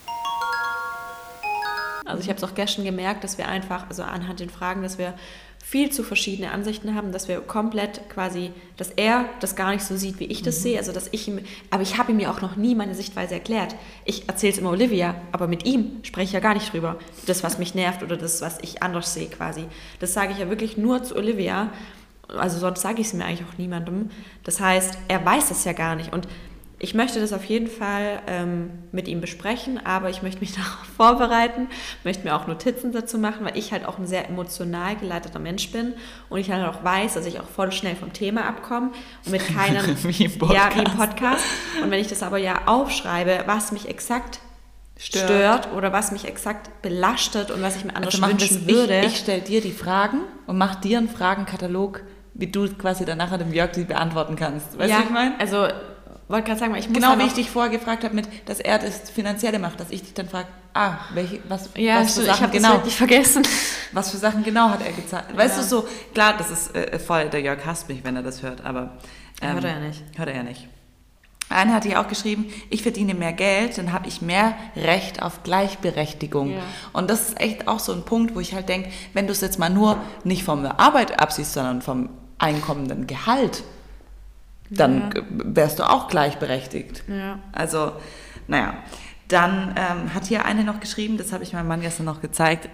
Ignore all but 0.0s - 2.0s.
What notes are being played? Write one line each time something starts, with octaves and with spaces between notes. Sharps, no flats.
F5 A#5
F5 A#5 C#6
B4 C#6 F6
F6 G#6
F5
C#6 F6
B4
F5
B4
F5
G#4 G#5
A#5
G#4 D#6 F#6 G#6
D#5 F6 G#6